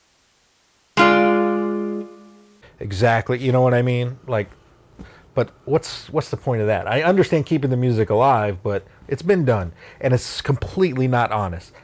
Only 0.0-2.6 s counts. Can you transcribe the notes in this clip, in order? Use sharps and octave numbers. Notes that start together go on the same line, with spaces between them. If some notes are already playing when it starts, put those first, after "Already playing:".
G#3 F4 D5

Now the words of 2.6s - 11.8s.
exactly. You know what I mean? Like, but what's what's the point of that? I understand keeping the music alive, but it's been done, and it's completely not honest.